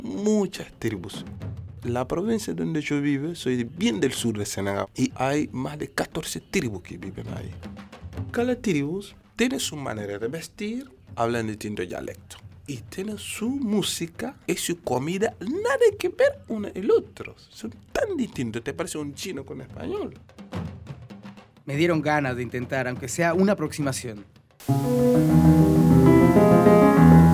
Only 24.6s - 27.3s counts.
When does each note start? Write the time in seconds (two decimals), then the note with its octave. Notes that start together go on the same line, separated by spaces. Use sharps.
24.68 C#3
24.84 B3
24.99 B3
25.15 D#3
25.30 E2
25.45 D#3
25.60 G3
25.76 E2
25.90 C3
26.06 E4
26.21 F3
26.36 G#3
26.51 F3
26.66 G#3
26.82 C#4
26.97 E2
27.12 E3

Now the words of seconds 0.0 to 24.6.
muchas tribus. La provincia donde yo vivo, soy bien del sur de Senegal, y hay más de 14 tribus que viven ahí. Cada tribu tiene su manera de vestir, hablan distinto dialecto. Y tienen su música y su comida, nada que ver uno el otro. Son tan distintos, te parece un chino con español. Me dieron ganas de intentar, aunque sea una aproximación.